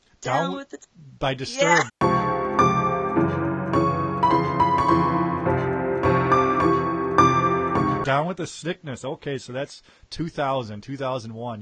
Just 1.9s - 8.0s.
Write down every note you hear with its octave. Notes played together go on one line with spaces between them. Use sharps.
C#2 C3 F3 C#6
C#2 C3 F3 D6
F#2 C#3 E3
F#2 C#3 E3 C#6
B5
F2 C#3 E3 C6
B5
C#6
F2 C#3 E3 C6
C2 C3 F3
C2 C3 F3 C#6
D6
F2 C3 E3 C#6
F2 C3 E3 D6
C#2 C3 D#3 C#6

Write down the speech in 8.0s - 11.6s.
Down with the Sickness. Okay, so that's 2000, 2001.